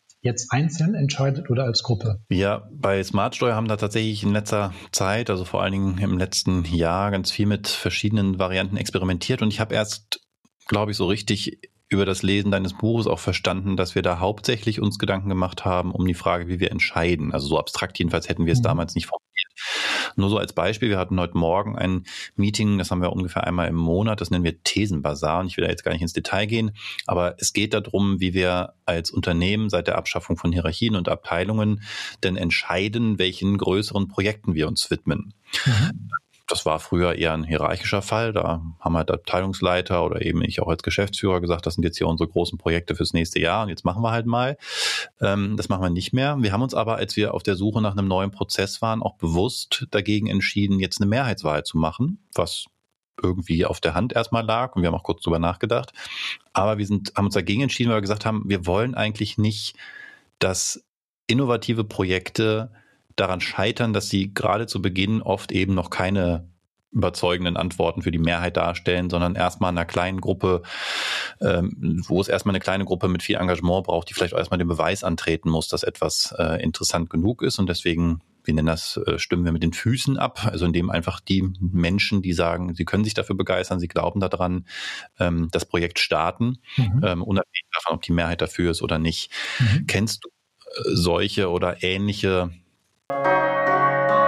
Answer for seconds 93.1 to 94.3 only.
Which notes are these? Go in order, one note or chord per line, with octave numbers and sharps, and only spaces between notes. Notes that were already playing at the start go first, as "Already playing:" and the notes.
Already playing: C#3 G#4
F#3 D#4
C#3 F#4
G#3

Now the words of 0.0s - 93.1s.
jetzt einzeln entscheidet oder als Gruppe? Wir bei Smartsteuer haben da tatsächlich in letzter Zeit, also vor allen Dingen im letzten Jahr, ganz viel mit verschiedenen Varianten experimentiert und ich habe erst, glaube ich, so richtig über das Lesen deines Buches auch verstanden, dass wir da hauptsächlich uns Gedanken gemacht haben um die Frage, wie wir entscheiden. Also so abstrakt jedenfalls hätten wir es mhm. damals nicht formuliert. Nur so als Beispiel, wir hatten heute Morgen ein Meeting, das haben wir ungefähr einmal im Monat, das nennen wir Thesenbazar und ich will da jetzt gar nicht ins Detail gehen, aber es geht darum, wie wir als Unternehmen seit der Abschaffung von Hierarchien und Abteilungen denn entscheiden, welchen größeren Projekten wir uns widmen. Mhm das war früher eher ein hierarchischer Fall. Da haben halt Abteilungsleiter oder eben ich auch als Geschäftsführer gesagt, das sind jetzt hier unsere großen Projekte fürs nächste Jahr und jetzt machen wir halt mal. Ähm, das machen wir nicht mehr. Wir haben uns aber, als wir auf der Suche nach einem neuen Prozess waren, auch bewusst dagegen entschieden, jetzt eine Mehrheitswahl zu machen, was irgendwie auf der Hand erstmal lag und wir haben auch kurz drüber nachgedacht. Aber wir sind, haben uns dagegen entschieden, weil wir gesagt haben, wir wollen eigentlich nicht, dass innovative Projekte daran scheitern, dass sie gerade zu Beginn oft eben noch keine überzeugenden Antworten für die Mehrheit darstellen, sondern erstmal einer kleinen Gruppe, ähm, wo es erstmal eine kleine Gruppe mit viel Engagement braucht, die vielleicht auch erstmal den Beweis antreten muss, dass etwas äh, interessant genug ist. Und deswegen, wir nennen das, äh, stimmen wir mit den Füßen ab, also indem einfach die Menschen, die sagen, sie können sich dafür begeistern, sie glauben daran, ähm, das Projekt starten, mhm. ähm, unabhängig davon, ob die Mehrheit dafür ist oder nicht. Mhm. Kennst du äh, solche oder ähnliche